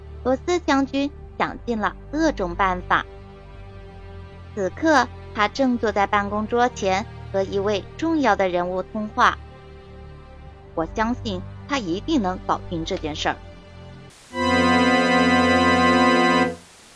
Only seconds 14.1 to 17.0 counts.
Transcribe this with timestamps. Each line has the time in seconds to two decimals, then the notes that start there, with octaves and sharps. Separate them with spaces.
14.33 F2 B3 F4 C5 B5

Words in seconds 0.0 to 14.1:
罗斯将军想尽了各种办法。此刻，他正坐在办公桌前和一位重要的人物通话。我相信他一定能搞定这件事儿。